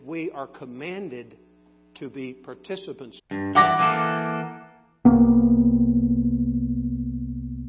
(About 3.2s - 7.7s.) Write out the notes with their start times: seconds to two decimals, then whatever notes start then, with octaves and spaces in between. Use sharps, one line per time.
3.31 G2
3.55 E3 F#5 D6 A#6
3.79 E3 A#3 A4
5.05 C2 A#3 B3